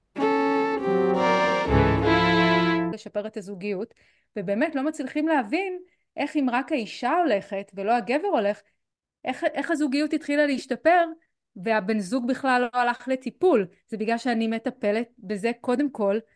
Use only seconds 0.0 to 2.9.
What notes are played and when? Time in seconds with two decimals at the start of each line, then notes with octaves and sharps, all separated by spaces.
0.16 C#4 A4
0.80 F#3 C4 G4
1.17 A#4 C5 D5
1.69 C#2 G#2 E3 G#3 C#4 A4
2.03 F3 E4 F4 A4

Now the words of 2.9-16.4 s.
לשפר את הזוגיות, ובאמת לא מצליחים להבין איך אם רק האישה הולכת ולא הגבר הולך, איך, איך הזוגיות התחילה להשתפר והבן זוג בכלל לא הלך לטיפול, זה בגלל שאני מטפלת בזה קודם כל